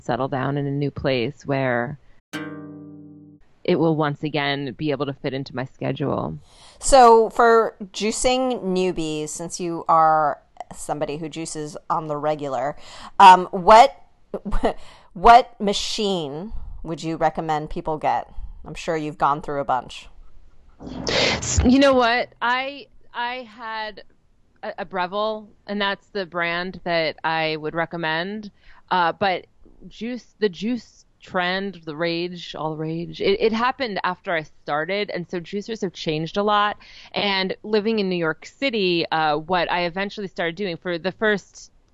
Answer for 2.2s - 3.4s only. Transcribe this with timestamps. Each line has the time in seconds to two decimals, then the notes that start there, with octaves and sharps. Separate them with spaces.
2.33 G2 D#3 G4 F#5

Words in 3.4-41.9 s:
it will once again be able to fit into my schedule. So for juicing newbies, since you are somebody who juices on the regular, um, what what machine would you recommend people get? I'm sure you've gone through a bunch. You know what? I I had a, a Breville, and that's the brand that I would recommend. Uh, but juice, the juice trend, the rage, all the rage, it, it happened after I started, and so juicers have changed a lot. And living in New York City, uh, what I eventually started doing for the first